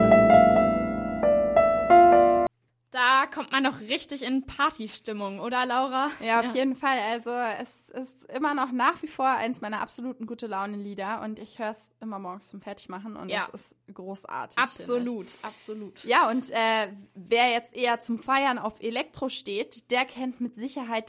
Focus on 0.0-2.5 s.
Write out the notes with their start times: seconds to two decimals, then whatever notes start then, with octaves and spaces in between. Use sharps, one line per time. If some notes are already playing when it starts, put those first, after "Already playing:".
Already playing: A#1 A2 G3 E5
0.11 E5
0.30 F5
0.34 E5
0.56 E5
1.23 D5
1.56 E5
1.90 F4 F5
2.12 D5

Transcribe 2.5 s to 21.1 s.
Da kommt man doch richtig in Partystimmung, oder Laura? Ja, auf ja. jeden Fall. Also es ist immer noch nach wie vor eins meiner absoluten gute Laune-Lieder und ich höre es immer morgens zum Fertigmachen und ja. es ist großartig. Absolut, absolut. Ja, und äh, wer jetzt eher zum Feiern auf Elektro steht, der kennt mit Sicherheit